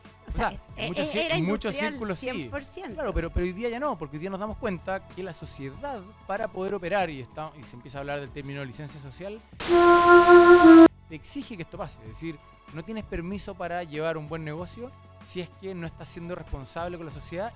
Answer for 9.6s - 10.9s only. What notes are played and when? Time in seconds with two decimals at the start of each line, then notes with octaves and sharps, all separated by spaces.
9.68 F4
10.61 E4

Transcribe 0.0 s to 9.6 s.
O sea, en eh, muchos, eh, era en muchos círculos sí. 100%. Claro, pero, pero hoy día ya no, porque hoy día nos damos cuenta que la sociedad, para poder operar, y, está, y se empieza a hablar del término licencia social,